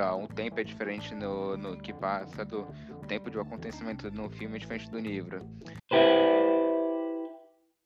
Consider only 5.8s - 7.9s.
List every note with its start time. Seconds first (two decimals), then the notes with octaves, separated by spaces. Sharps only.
5.91 E4 G4 B4 C5